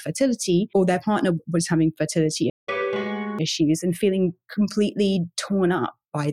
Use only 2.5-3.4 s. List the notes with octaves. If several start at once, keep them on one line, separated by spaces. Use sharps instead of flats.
G4 B4 C#5
G#3 F#4